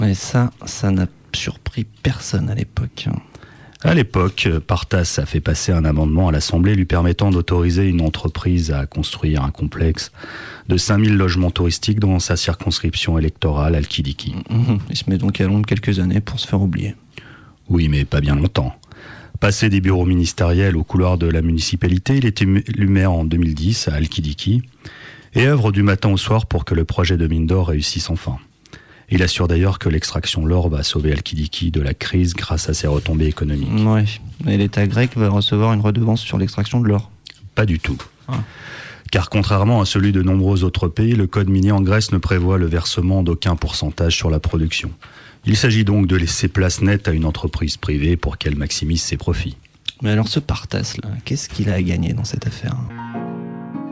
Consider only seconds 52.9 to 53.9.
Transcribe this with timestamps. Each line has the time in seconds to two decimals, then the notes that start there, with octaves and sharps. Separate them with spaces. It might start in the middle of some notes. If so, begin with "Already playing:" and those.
Already playing: A#2 A#3
52.98 A#5
53.14 C#3 F3 A#3 C#4 F5
53.74 D#3 C#4